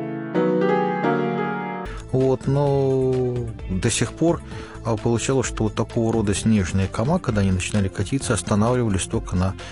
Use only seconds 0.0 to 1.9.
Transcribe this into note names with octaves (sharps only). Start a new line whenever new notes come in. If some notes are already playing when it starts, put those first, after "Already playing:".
Already playing: C#3 E3 A3
D#3 F#3 B3
G4
G#4
D3 F#3 A#3
G#4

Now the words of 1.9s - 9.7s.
вот, но до сих пор а, получалось, что вот такого рода снежные кома, когда они начинали катиться, останавливались только на